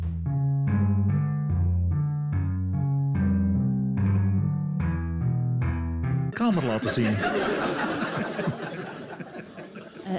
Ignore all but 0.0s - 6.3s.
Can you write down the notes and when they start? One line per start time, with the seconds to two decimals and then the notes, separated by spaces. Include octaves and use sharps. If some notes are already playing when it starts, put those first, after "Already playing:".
Already playing: E2
0.26 C#3
0.67 G2 G#3
1.09 D3
1.49 F2
1.91 D3
2.32 F#2
2.73 C#3
3.14 F2 G3
3.55 C3
3.97 G2 F#3
4.06 F3
4.15 F#3
4.38 D3
4.79 E2 E3
5.21 B2
5.61 E2 E3
6.03 C3